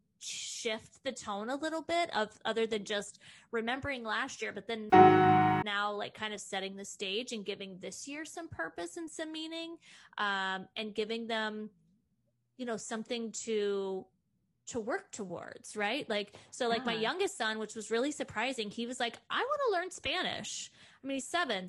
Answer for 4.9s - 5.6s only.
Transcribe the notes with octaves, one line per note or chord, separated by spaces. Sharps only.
G#2 D#3 F#3 F#4 F#5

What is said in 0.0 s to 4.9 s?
shift the tone a little bit of other than just remembering last year, but then